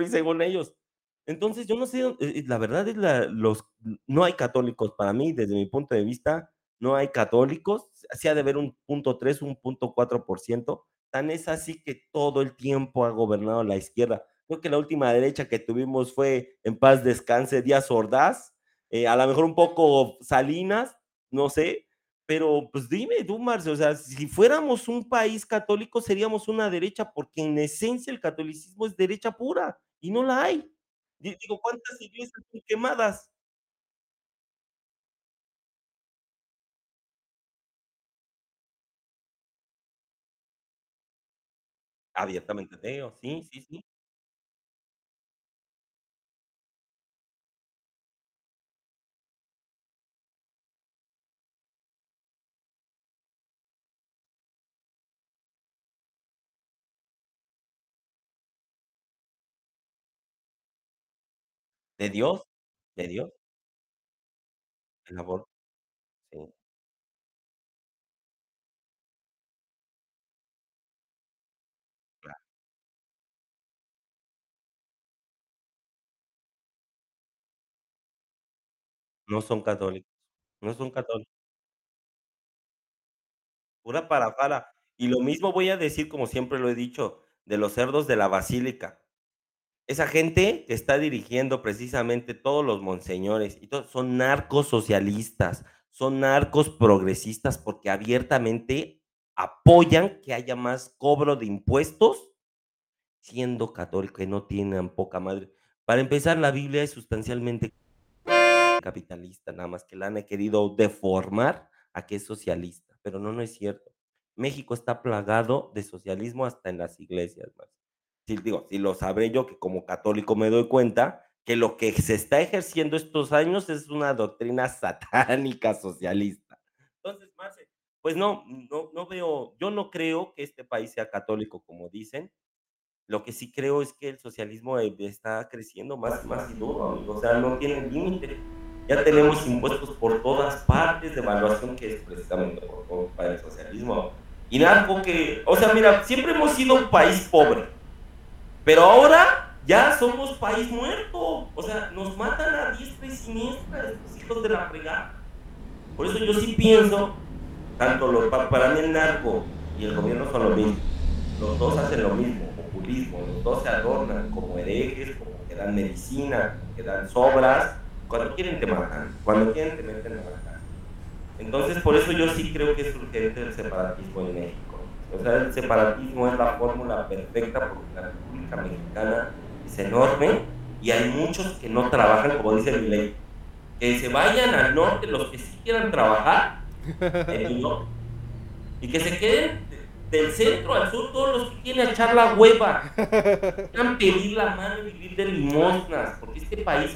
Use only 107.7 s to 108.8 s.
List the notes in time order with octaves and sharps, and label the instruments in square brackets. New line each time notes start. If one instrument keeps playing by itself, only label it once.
[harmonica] F4 [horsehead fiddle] C5 D5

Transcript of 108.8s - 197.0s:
capitalista, nada más que la han querido deformar a que es socialista, pero no, no es cierto. México está plagado de socialismo hasta en las iglesias, Marce. Sí, digo, sí lo sabré yo, que como católico me doy cuenta que lo que se está ejerciendo estos años es una doctrina satánica socialista. Entonces, Marce, pues no, no no veo yo no creo que este país sea católico, como dicen. Lo que sí creo es que el socialismo, eh, está creciendo más más y amigo, o sea, no tiene límite. Ya tenemos impuestos por todas partes, devaluación que es precisamente por culpa del socialismo. Y algo que, o sea, mira, siempre hemos sido un país pobre, pero ahora ya somos país muerto, o sea, nos matan a diestra y siniestra estos hijos de la fregada. Por eso yo sí pienso, tanto lo pa para mí el narco y el gobierno son lo mismo. Los 2 hacen lo mismo, populismo, los 2 se adornan como herejes, como que dan medicina, que dan sobras, cuando quieren te matan, cuando quieren te meten a cárcel. Entonces, por eso yo sí creo que es urgente el separatismo en México. O sea, el separatismo es la fórmula perfecta, porque la Mexicana es enorme y hay muchos que no trabajan, como dice mi ley. Que se vayan al norte los que sí quieran trabajar en el norte, y que se queden de del centro al sur todos los que quieren echar la hueva. Quieran pedir la mano y vivir de limosnas, porque este país